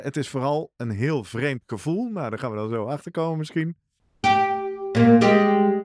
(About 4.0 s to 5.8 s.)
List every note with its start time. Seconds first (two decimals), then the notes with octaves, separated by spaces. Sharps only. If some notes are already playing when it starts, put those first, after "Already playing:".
4.24 G4
4.95 A#2 A#3
5.21 G3 G#3 G4